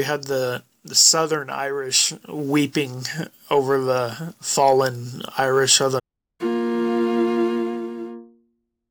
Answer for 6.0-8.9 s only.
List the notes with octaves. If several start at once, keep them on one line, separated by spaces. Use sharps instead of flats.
A#3 F4